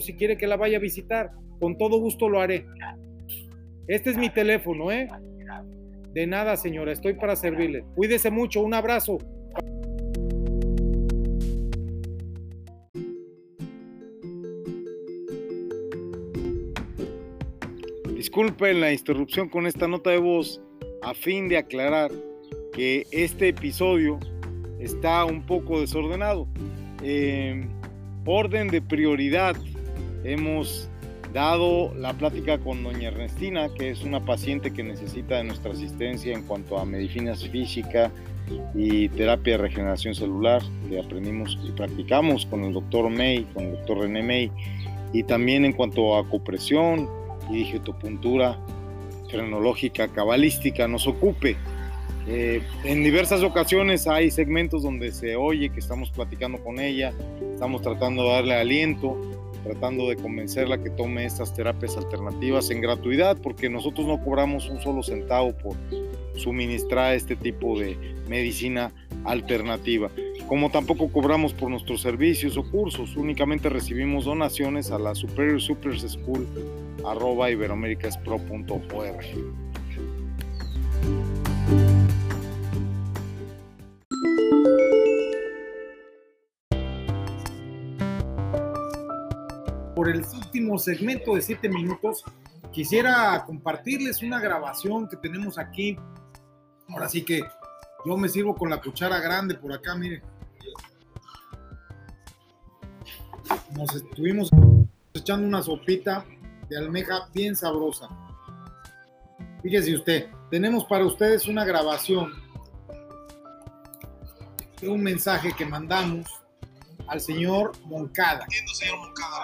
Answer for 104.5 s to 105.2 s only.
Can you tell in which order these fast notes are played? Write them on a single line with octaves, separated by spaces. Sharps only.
D#3 F#2 A#2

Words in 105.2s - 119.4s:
echando una sopita de almeja bien sabrosa. Fíjese usted, tenemos para ustedes una grabación de un mensaje que mandamos al señor Moncada. Entiendo, señor Moncada,